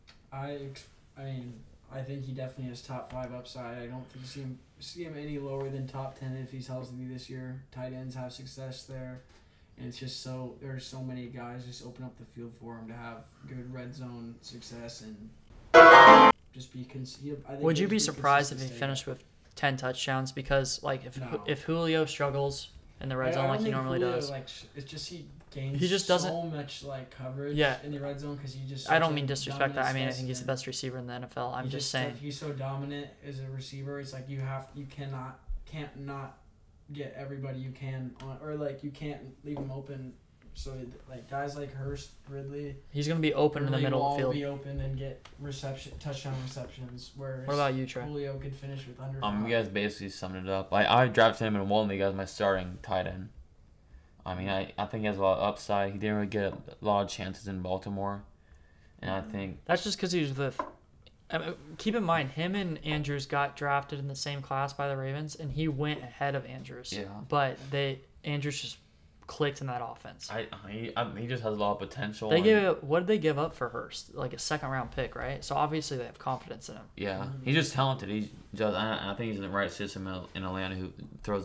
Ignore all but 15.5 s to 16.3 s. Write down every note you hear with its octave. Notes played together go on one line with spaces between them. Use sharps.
E4 B4 E5 F5 C#6
C5 D#5 G#5 A#5 C6 D6
A3 C4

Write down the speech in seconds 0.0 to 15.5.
I, I mean, I think he definitely has top five upside. I don't think see him see him any lower than top ten if he's healthy this year. Tight ends have success there, and it's just so there's so many guys just open up the field for him to have good red zone success and